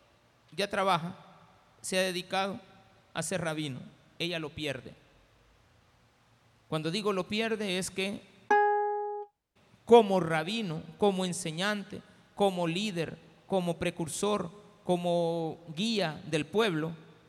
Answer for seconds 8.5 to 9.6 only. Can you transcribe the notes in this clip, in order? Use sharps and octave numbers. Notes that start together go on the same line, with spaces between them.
G#4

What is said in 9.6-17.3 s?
como rabino, como enseñante, como líder, como precursor, como guía del pueblo,